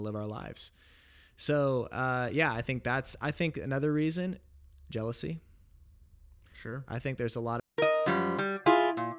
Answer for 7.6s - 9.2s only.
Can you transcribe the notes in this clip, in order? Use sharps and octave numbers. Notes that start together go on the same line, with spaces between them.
A#4 D#5
F#2 F3 G3
G3
E4 F4 G#4
A#2